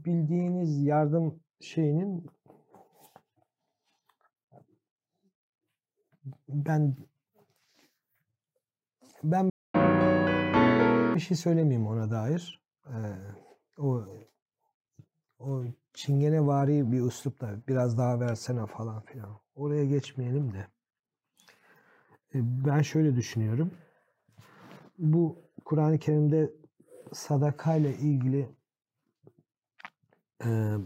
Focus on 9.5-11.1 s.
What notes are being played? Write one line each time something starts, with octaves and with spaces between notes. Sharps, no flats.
G2 D#3 F#3 B3 C#5
C#5
B4
B2 G#3 C#4 E4 A4
A#4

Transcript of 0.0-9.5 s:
bildiğiniz yardım şeyinin ben ben